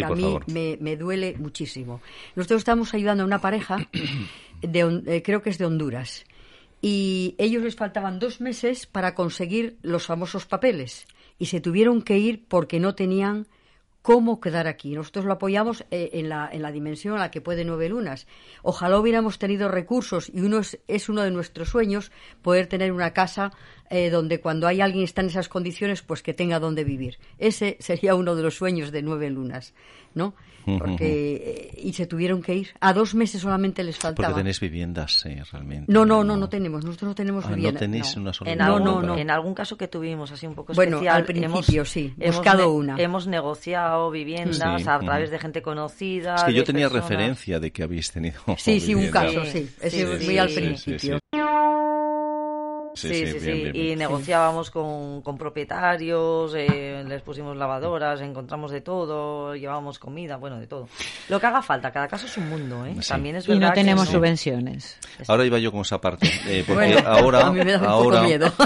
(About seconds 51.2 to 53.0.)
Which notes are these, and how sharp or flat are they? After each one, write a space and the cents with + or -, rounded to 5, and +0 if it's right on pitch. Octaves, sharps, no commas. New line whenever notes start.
D4 +45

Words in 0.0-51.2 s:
a mí me, duele muchísimo. Nosotros estamos ayudando a una pareja, de, eh, creo que es de Honduras, y ellos les faltaban dos meses para conseguir los famosos papeles y se tuvieron que ir porque no tenían cómo quedar aquí. Nosotros lo apoyamos eh, en, la, en la dimensión a la que puede Nueve Lunas. Ojalá hubiéramos tenido recursos y uno es, uno de nuestros sueños poder tener una casa eh, donde cuando hay alguien que está en esas condiciones, pues que tenga donde vivir. Ese sería uno de los sueños de Nueve Lunas, ¿no? porque eh, y se tuvieron que ir. A dos meses solamente les faltaba. Porque tenéis viviendas, realmente. No, no, no, no tenemos. Nosotros no tenemos ah, viviendas. No tenéis una sola en algún, En algún caso que tuvimos así un poco bueno, al principio sí, buscado una. Hemos negociado viviendas a través de gente conocida. Es que yo tenía referencia de que habéis tenido. Sí, sí, un caso, sí. Es muy al principio.